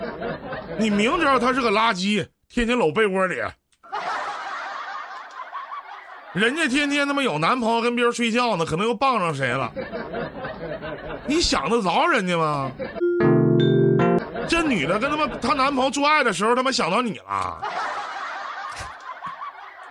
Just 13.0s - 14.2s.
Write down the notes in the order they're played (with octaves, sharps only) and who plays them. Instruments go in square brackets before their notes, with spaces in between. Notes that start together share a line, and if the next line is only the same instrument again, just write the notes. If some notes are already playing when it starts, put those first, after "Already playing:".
Already playing: [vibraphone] F4
[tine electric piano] C3 D#3 A3
[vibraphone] G4
[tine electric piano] F3 A#3 F4